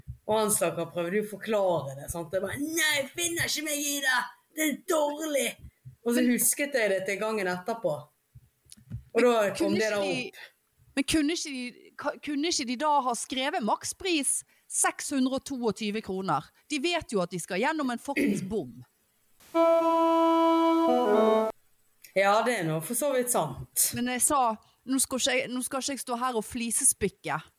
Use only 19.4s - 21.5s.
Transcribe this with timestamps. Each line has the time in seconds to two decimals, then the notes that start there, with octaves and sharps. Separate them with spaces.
19.55 E4
19.81 E4
20.87 B3
21.05 G#3
21.14 A3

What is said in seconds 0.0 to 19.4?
Og han stakkar prøvde jo å forklare det. sant? Jeg bare, nei, jeg finner ikke meg i det, det er dårlig. Og så husket jeg det til gangen etterpå. Og da kom det da opp. Men kunne ikke, de, kunne ikke de da ha skrevet makspris 622 kroner? De vet jo at de skal gjennom en fuckings bom.